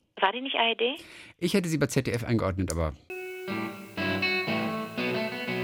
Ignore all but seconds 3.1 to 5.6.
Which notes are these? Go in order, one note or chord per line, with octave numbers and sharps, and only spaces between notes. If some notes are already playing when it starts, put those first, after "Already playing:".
Already playing: F#4
A2 G3
G2 F#3 E4
F#4
A2 E3 G3 A3
B2 F#3 B3
A3
B3
B2 F#3 B3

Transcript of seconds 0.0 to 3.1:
War die nicht ARD? Ich hätte sie bei ZDF eingeordnet, aber